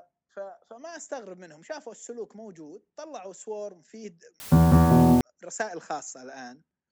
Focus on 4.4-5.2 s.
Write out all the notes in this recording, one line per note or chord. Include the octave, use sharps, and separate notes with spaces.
E2
E2
B2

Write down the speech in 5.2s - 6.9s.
رسائل خاصة الآن.